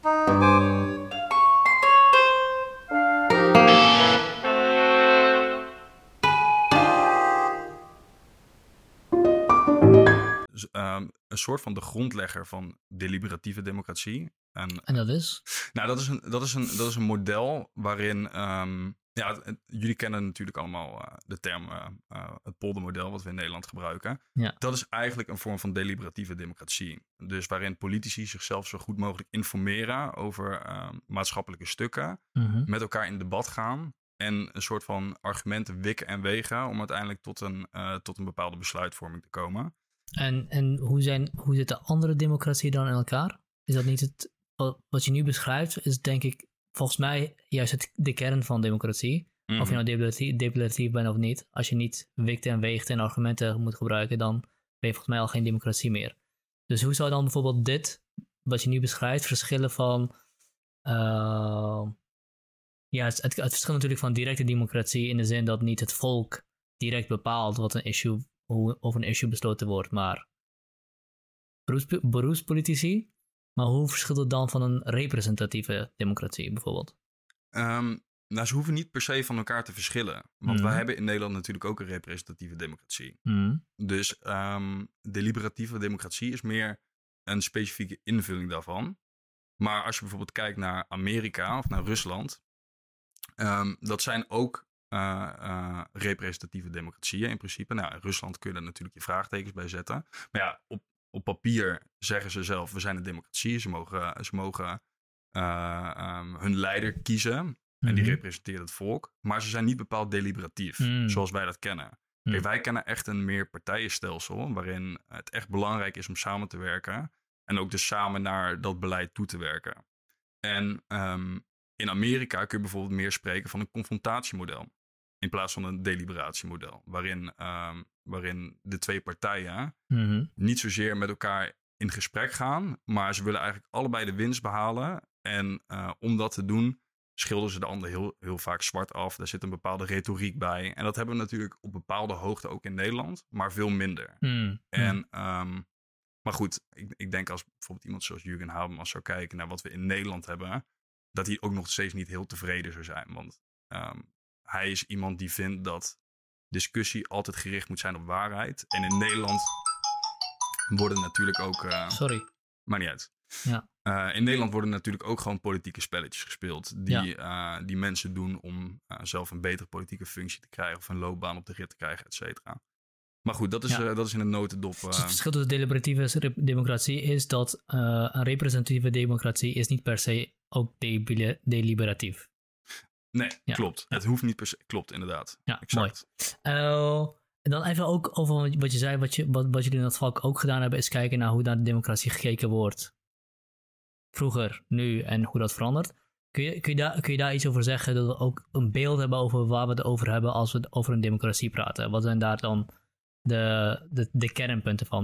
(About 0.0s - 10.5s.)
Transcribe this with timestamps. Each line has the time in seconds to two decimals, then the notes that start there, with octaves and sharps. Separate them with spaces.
0.04 D#4
0.27 G2
0.41 C5 G#5 D6
0.60 C#5
1.11 F5
1.31 C#6
1.66 C6
1.83 C#5
2.13 C5
2.89 D4 F5
3.30 F3 D#4 G4 A#4
3.55 A#3
3.69 C#4 A4
3.96 E4 B4
4.43 A3 C4 F#4
6.23 B4 G#5
6.71 D#3 D4 F4 G4 G#4 C5
9.12 F4
9.25 D#5
9.49 D6
9.67 D4
9.82 A1
9.94 D#5
10.06 G#6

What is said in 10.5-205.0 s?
um, een soort van de grondlegger van deliberatieve democratie. En, en dat is? Nou, dat is een, dat is een, dat is een model waarin. Ja, het, jullie kennen natuurlijk allemaal uh, de term uh, uh, het poldermodel, wat we in Nederland gebruiken. Ja. Dat is eigenlijk een vorm van deliberatieve democratie. Dus waarin politici zichzelf zo goed mogelijk informeren over maatschappelijke stukken, -hmm. met elkaar in debat gaan en een soort van argumenten wikken en wegen om uiteindelijk tot een, tot een bepaalde besluitvorming te komen. En, en hoe, zijn, hoe zitten andere democratieën dan in elkaar? Is dat niet het, wat je nu beschrijft, is denk ik volgens mij juist het, de kern van democratie. Mhm. Mm. Of je nou declaratief bent of niet. Als je niet wikt en weegt en argumenten moet gebruiken, dan ben je volgens mij al geen democratie meer. Dus hoe zou dan bijvoorbeeld dit, wat je nu beschrijft, verschillen van. Uh, ja, het, het, verschilt natuurlijk van directe democratie in de zin dat niet het volk direct bepaalt wat een issue, hoe over een issue besloten wordt, maar beroeps, beroepspolitici. Maar hoe verschilt het dan van een representatieve democratie bijvoorbeeld? Um, nou, ze hoeven niet per se van elkaar te verschillen. Want Mhm. wij hebben in Nederland natuurlijk ook een representatieve democratie. Mm. Dus um, deliberative democratie is meer een specifieke invulling daarvan. Maar als je bijvoorbeeld kijkt naar Amerika of naar Rusland, um, dat zijn ook uh, uh, representatieve democratieën in principe. Nou, in Rusland kun je daar natuurlijk je vraagtekens bij zetten. Maar ja, op, op papier zeggen ze zelf, we zijn een democratie. Ze mogen, ze mogen uh, um, hun leider kiezen. En die Mhm. representeert het volk. Maar ze zijn niet bepaald deliberatief, Mm. zoals wij dat kennen. Mm. Kijk, wij kennen echt een meer partijenstelsel. waarin het echt belangrijk is om samen te werken. En ook dus samen naar dat beleid toe te werken. En um, in Amerika kun je bijvoorbeeld meer spreken van een confrontatiemodel. In plaats van een deliberatiemodel. Waarin, ehm, waarin de twee partijen Mhm. niet zozeer met elkaar in gesprek gaan. Maar ze willen eigenlijk allebei de winst behalen. En eh, om dat te doen, schilderen ze de ander heel, heel vaak zwart af. Daar zit een bepaalde retoriek bij. En dat hebben we natuurlijk op bepaalde hoogte ook in Nederland. Maar veel minder. Mm. En, ehm, maar goed, ik, ik denk als bijvoorbeeld iemand zoals Jurgen Habermas zou kijken naar wat we in Nederland hebben, dat hij ook nog steeds niet heel tevreden zou zijn. Want ehm, hij is iemand die vindt dat discussie altijd gericht moet zijn op waarheid. En in Nederland worden natuurlijk ook, eh Sorry. maar niet uit. Ja. Eh, in Nederland worden natuurlijk ook gewoon politieke spelletjes gespeeld. Die, eh, die mensen doen om zelf een betere politieke functie te krijgen. Of een loopbaan op de rit te krijgen, et cetera. Maar goed, dat is, Ja. dat is in een notendop. Dus het verschil tussen deliberatieve democratie is dat een representatieve democratie is niet per se ook deliberatief. Nee, Ja. klopt. Het hoeft niet per se. Klopt, inderdaad. Ja, Exact. Eh, en dan even ook over wat je zei, wat, je, wat, wat jullie in dat valk ook gedaan hebben, is kijken naar hoe naar de democratie gekeken wordt. Vroeger, nu en hoe dat verandert. Kun je, kun, je daar, kun je daar iets over zeggen, dat we ook een beeld hebben over waar we het over hebben als we over een democratie praten? Wat zijn daar dan de, de, de kernpunten van?